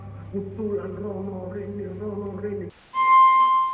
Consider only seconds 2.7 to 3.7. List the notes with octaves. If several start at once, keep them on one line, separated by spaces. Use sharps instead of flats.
C6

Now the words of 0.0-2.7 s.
aku tulan rono rene, rono rene.